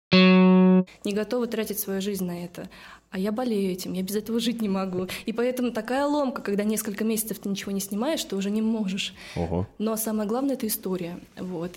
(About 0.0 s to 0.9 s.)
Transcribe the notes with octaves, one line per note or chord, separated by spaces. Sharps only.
F#3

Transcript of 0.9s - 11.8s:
Не готовы тратить свою жизнь на это. А я болею этим, я без этого жить не могу. И поэтому такая ломка, когда несколько месяцев ты ничего не снимаешь, ты уже не можешь. Ого. Но самое главное– это история. Вот.